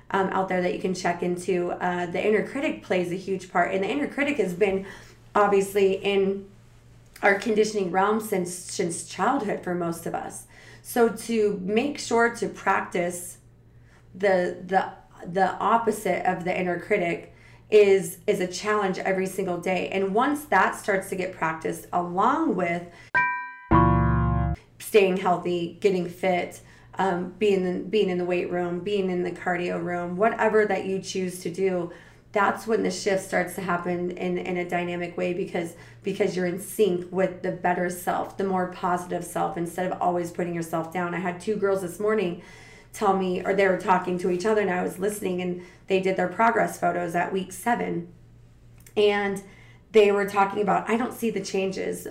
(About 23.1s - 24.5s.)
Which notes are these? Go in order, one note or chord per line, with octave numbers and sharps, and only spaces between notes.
B5 G6 A#6 D7
C#2 A#2 E3 E4 B5 C#6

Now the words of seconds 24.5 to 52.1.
staying healthy, getting fit, um, being in, being in the weight room, being in the cardio room, whatever that you choose to do, that's when the shift starts to happen in, in a dynamic way because because you're in sync with the better self, the more positive self, instead of always putting yourself down. I had two girls this morning tell me, or they were talking to each other, and I was listening, and they did their progress photos at week seven, and they were talking about i don't see the changes.